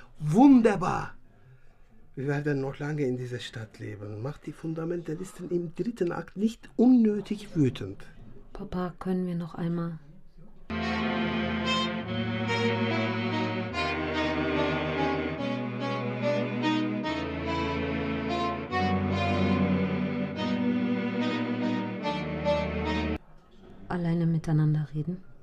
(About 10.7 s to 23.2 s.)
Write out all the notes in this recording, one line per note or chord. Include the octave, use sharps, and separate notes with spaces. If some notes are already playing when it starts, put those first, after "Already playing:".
Already playing: E2 C3 F3 A3
F#4
C5
A2 F#3 A#3
A#4
E4
D#4
E2 C3 D#3 F4
D#4
D4
C#4
B2 G#3 B3 C#4
C#4
D4
D#4
E2 C#3 E3 A3 D#4
E4
F4
F#2 D3 G3 B3 F#4
F4
A#2 G3 B3 D#4
D#4
D#4
D#2 D#3 F#3 A3 D4
D4
D#4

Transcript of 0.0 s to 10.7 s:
wunderbar. Wir werden noch lange in dieser Stadt leben. Macht die Fundamentalisten im dritten Akt nicht unnötig wütend. Papa, können wir noch einmal